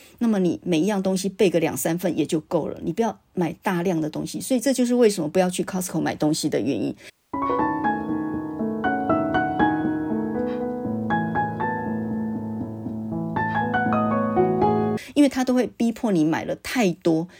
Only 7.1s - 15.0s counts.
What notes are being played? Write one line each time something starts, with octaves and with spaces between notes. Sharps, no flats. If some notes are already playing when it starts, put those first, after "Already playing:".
C#4 B5
C#6
B4 B5
D#3 A5 A6
A3 G#5 G#6
D#3
D#3
A3
C#4 F#5 F#6
D#3 E5 E6
D#3 F#5 F#6
D#3 G#5 G#6
D#3
A3
B3
B3
A2
E3 G#5 G#6
A2 G#5 G#6
B3 A5 A6
A2
A2
A2
A2
A2
E3
A2 A5 A6
G#5 G#6
B3
F#5 F#6
A2
D#5 D#6
B3 C#5 C#6
E3 F#4 F#5
A2 G#4 G#5